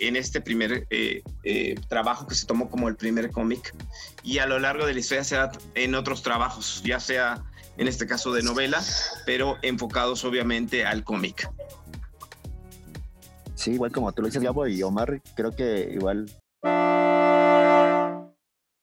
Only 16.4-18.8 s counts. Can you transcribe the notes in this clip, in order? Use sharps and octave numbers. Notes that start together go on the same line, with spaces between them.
F3 D4 D5 E5